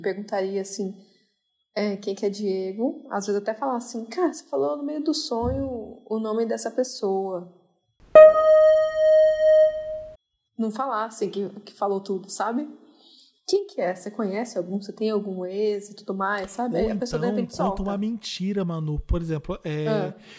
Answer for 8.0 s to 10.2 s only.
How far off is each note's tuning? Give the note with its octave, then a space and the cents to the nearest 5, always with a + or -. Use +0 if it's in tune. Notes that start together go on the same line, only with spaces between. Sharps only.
D#5 +5